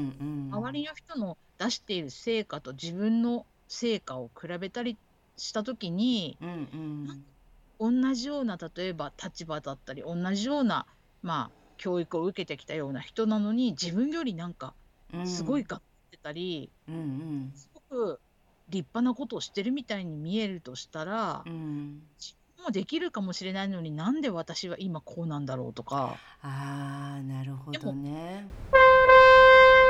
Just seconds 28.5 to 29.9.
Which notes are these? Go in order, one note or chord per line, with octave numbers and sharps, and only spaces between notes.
C5
C5